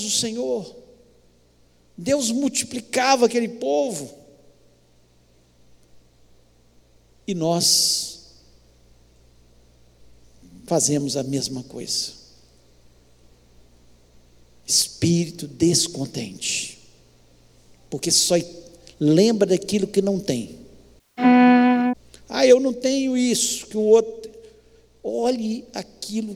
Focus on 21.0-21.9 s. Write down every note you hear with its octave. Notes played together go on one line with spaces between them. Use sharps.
B3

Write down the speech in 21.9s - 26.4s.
Ah, eu não tenho isso, que o outro. Olhe aquilo